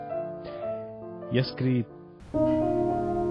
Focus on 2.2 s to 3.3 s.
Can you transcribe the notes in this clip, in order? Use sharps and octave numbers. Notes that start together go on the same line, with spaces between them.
B2 D#4
F4
G#3
F4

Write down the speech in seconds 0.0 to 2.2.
I ha escrit